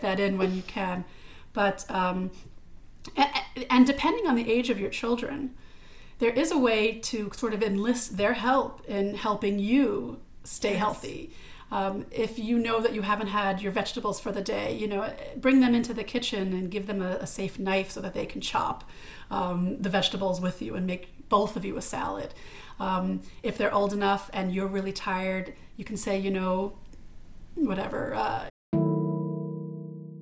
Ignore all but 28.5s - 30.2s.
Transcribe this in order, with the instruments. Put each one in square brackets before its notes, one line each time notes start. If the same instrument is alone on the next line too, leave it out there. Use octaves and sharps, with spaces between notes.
[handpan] D#3 F#3 A3 E4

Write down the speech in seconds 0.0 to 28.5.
that in when you can. But um, and, depending on the age of your children, there is a way to sort of enlist their help in helping you stay yes. healthy. Um, if you know that you haven't had your vegetables for the day, you know, bring them into the kitchen and give them a, a safe knife so that they can chop um, the vegetables with you and make both of you a salad. Um, if they're old enough and you're really tired, you can say, you know, whatever, uh,